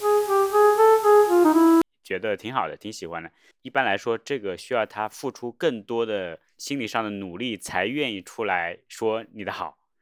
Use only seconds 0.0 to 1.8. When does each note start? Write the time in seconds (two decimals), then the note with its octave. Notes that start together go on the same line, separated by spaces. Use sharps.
0.01 G#4
0.26 G4
0.52 G#4
0.77 A4
1.03 G#4
1.29 F4
1.45 D#4
1.54 E4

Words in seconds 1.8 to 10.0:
觉得挺好的、挺喜欢的，一般来说，这个需要他付出更多的心理上的努力，才愿意出来说你的好。